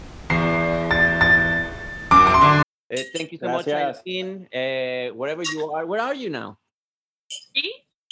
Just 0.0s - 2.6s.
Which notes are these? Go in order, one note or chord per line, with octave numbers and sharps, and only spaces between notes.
E2 C7
A6
A6
F#2 D6
D6
C6
D3